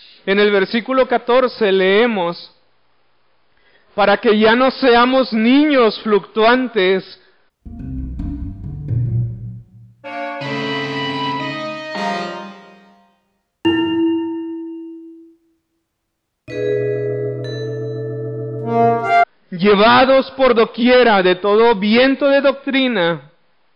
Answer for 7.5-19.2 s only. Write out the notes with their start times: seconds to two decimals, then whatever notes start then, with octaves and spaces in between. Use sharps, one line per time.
7.66 A#3
7.79 C2
7.98 E3
8.19 D4
8.41 G2
8.64 D3
8.88 A#2
9.05 F#3
10.04 A#3 D4 C#5
10.41 C#3 A3 C4 D#4 B5
11.40 D#4 D#5
11.95 A#2 C#3 F3 G3 G4 A#5
13.65 E4 F7
16.48 B2 D4 E4 G#4 B4 D#5
17.44 A4
18.61 A#3
19.02 G4 F5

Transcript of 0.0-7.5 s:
En el versículo 14 leemos, para que ya no seamos niños fluctuantes,